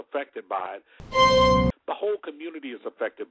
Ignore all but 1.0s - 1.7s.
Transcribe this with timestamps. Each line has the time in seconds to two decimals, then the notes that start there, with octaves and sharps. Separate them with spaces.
1.14 C#2 B2 F#3 C5 C6